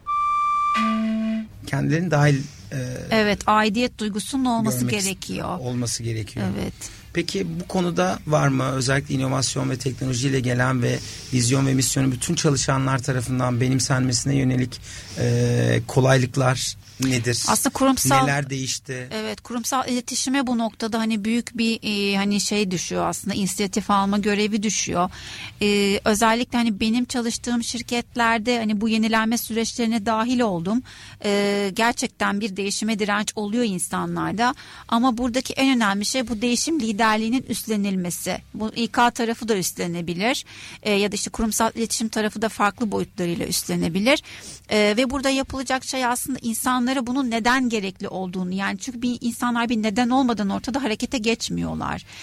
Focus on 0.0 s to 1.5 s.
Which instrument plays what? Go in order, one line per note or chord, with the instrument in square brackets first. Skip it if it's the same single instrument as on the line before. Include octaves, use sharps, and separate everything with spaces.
[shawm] D6
[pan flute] A3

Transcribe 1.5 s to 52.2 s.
kendilerini dahil e, Evet aidiyet duygusunun olması görmek gerekiyor. olması gerekiyor. Evet. Peki bu konuda var mı? Özellikle inovasyon ve teknolojiyle gelen ve vizyon ve misyonu bütün çalışanlar tarafından benimsenmesine yönelik e, kolaylıklar nedir? Aslında kurumsal Neler değişti? Evet kurumsal iletişime bu noktada hani büyük bir e, hani şey düşüyor aslında inisiyatif alma görevi düşüyor. E, özellikle hani benim çalıştığım şirketlerde hani bu yenilenme süreçlerine dahil oldum. E, gerçekten bir değişime direnç oluyor insanlarda ama buradaki en önemli şey bu değişim liderliğinin üstlenilmesi. Bu İK tarafı da üstlenebilir E, ya da işte kurumsal iletişim tarafı da farklı boyutlarıyla üstlenebilir. E, ve burada yapılacak şey aslında insanlara bunun neden gerekli olduğunu yani çünkü bir insanlar bir neden olmadan ortada harekete geçmiyorlar.